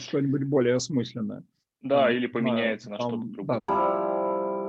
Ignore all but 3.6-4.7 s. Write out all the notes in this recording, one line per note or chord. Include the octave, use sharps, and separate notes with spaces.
C3 F3 G3 E4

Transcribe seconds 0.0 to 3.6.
в что-нибудь более осмысленное. Да, или поменяется на что-то другое.